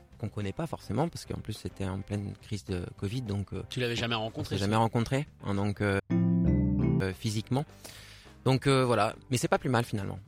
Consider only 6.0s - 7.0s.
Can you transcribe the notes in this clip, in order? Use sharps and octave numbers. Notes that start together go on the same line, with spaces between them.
A2 F3 C4 E4
D2 C3 G3 D4
C3 E3 A3 C4 E4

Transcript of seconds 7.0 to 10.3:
physiquement. Donc euh, voilà, mais c'est pas plus mal finalement.